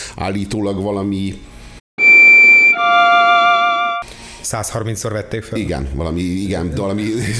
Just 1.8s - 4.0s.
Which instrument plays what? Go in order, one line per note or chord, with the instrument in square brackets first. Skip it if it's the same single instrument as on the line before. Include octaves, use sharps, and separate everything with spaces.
[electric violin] D7
F5 D6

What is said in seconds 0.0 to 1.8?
állítólag valami